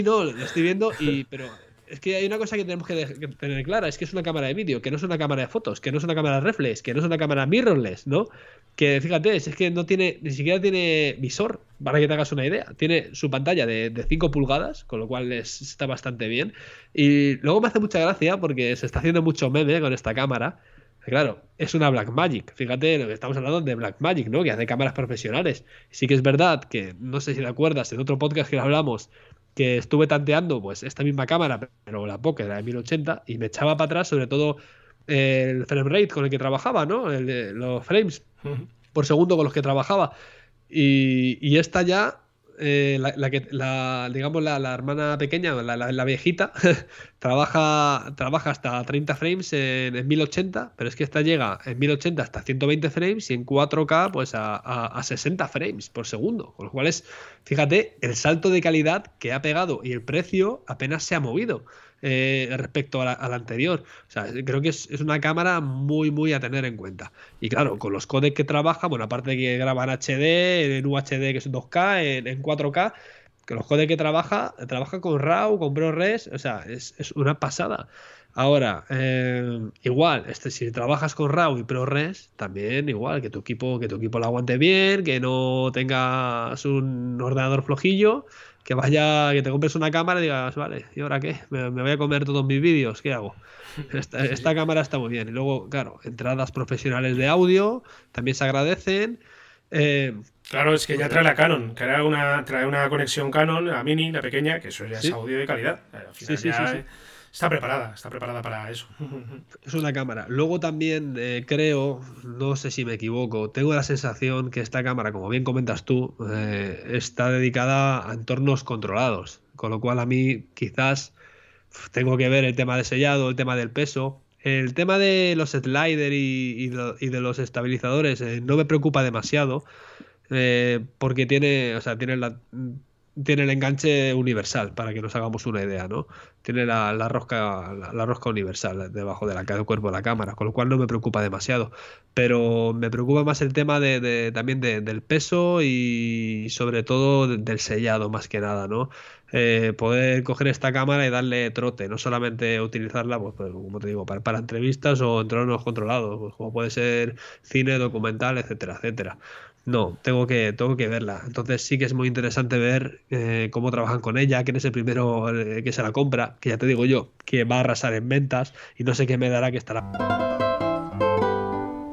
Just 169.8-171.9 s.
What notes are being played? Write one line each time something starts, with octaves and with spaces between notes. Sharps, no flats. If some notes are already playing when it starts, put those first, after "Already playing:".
Already playing: G2
F5
B3 C5 E5
F5
C5 E5
D4
C5 E5
E3 C5 E5
G2
A4 C5
A4
B3 G4 B4
D4